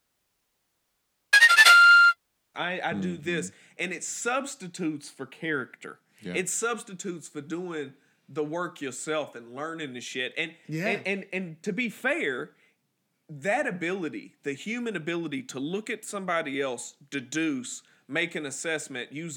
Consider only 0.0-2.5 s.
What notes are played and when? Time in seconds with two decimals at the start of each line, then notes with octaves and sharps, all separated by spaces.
1.33 G#6
1.41 A#6
1.49 F6
1.57 A6
1.65 F6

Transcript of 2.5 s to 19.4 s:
I I do this, and it substitutes for character. Yeah. It substitutes for doing the work yourself and learning the shit. And Yeah. and, and and to be fair, that ability, the human ability to look at somebody else, deduce, make an assessment, use